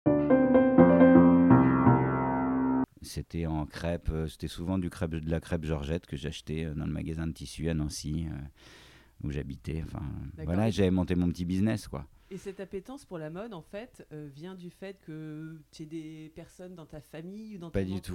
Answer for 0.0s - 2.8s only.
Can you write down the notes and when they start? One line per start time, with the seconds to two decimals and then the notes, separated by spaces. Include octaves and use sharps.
0.06 D2 D4 D5
0.30 C4 C5
0.42 B3
0.54 C4 C5
0.78 F2 C5
0.89 D5
1.00 C4 C5
1.15 F2
1.50 C2
1.86 C2